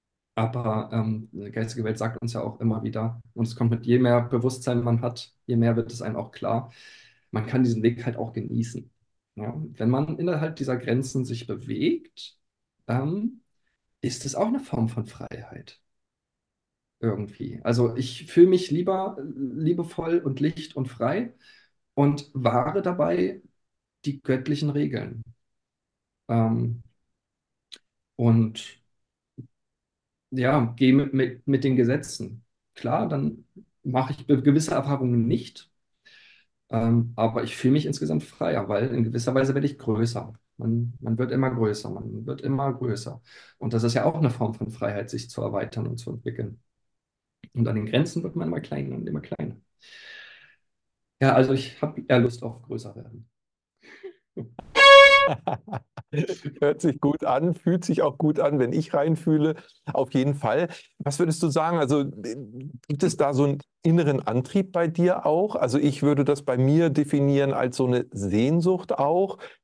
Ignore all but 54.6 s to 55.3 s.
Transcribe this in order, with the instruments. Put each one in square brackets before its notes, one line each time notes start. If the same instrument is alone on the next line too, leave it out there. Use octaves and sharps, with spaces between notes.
[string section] C#5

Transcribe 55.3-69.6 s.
Hört sich gut an, fühlt sich auch gut an, wenn ich reinfühle. Auf jeden Fall. Was würdest du sagen? Also gibt es da so einen inneren Antrieb bei dir auch? Also ich würde das bei mir definieren als so eine Sehnsucht auch,